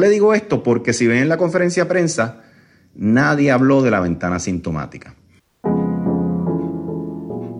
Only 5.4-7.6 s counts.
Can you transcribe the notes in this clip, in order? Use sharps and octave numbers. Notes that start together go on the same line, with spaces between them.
F2 C#3 F3 G#3 B3
F2 C#3 F3 G#3 B3
E3 G#3 C#4 F4 A4
E3 G#3 C#4 F4 A4
A#2 F#3 B3 E4 G#4